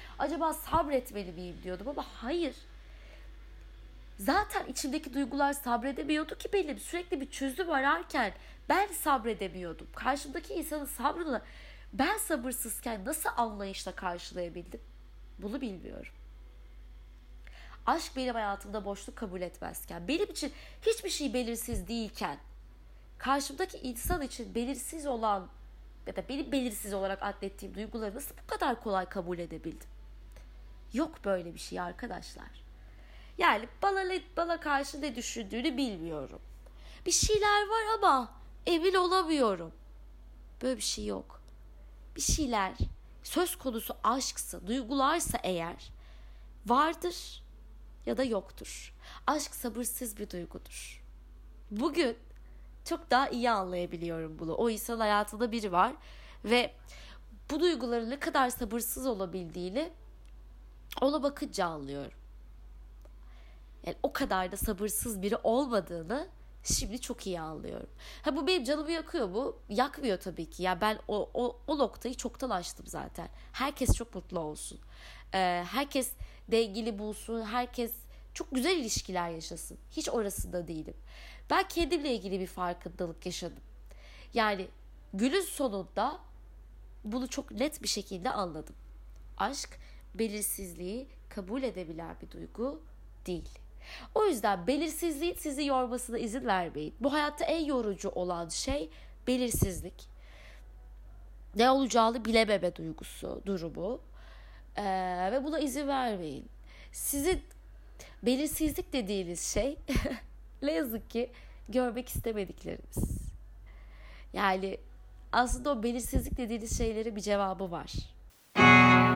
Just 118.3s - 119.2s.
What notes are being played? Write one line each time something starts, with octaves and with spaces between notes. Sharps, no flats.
E2 B2 F#3 F#4 G#4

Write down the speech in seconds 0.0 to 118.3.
Acaba sabretmeli miyim diyordum ama hayır. Zaten içimdeki duygular sabredemiyordu ki benim. Sürekli bir çözüm ararken ben sabredemiyordum. Karşımdaki insanın sabrını ben sabırsızken nasıl anlayışla karşılayabildim? Bunu bilmiyorum. Aşk benim hayatımda boşluk kabul etmezken, benim için hiçbir şey belirsiz değilken, karşımdaki insan için belirsiz olan ya da benim belirsiz olarak adlettiğim duyguları nasıl bu kadar kolay kabul edebildim? Yok böyle bir şey arkadaşlar. Yani bana, bana karşı ne düşündüğünü bilmiyorum. Bir şeyler var ama emin olamıyorum. Böyle bir şey yok. Bir şeyler söz konusu aşksa, duygularsa eğer vardır ya da yoktur. Aşk sabırsız bir duygudur. Bugün çok daha iyi anlayabiliyorum bunu. O insan hayatında biri var ve bu duyguların ne kadar sabırsız olabildiğini ona bakınca anlıyorum. Yani o kadar da sabırsız biri olmadığını şimdi çok iyi anlıyorum. Ha bu benim canımı yakıyor mu? Yakmıyor tabii ki. Ya ben o, o, o noktayı çoktan açtım zaten. Herkes çok mutlu olsun. Ee, herkes dengeli bulsun. Herkes çok güzel ilişkiler yaşasın. Hiç orasında değilim. Ben kendimle ilgili bir farkındalık yaşadım. Yani günün sonunda bunu çok net bir şekilde anladım. Aşk belirsizliği kabul edebilen bir duygu değil. O yüzden belirsizliğin sizi yormasına izin vermeyin. Bu hayatta en yorucu olan şey belirsizlik. Ne olacağını bilememe duygusu, durumu. Ee, ve buna izin vermeyin. Sizin belirsizlik dediğiniz şey ne yazık ki görmek istemedikleriniz. Yani aslında o belirsizlik dediğiniz şeylere bir cevabı var.